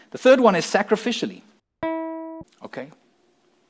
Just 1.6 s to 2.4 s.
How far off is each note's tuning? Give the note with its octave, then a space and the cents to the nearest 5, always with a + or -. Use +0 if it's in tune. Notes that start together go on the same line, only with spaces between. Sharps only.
E4 -30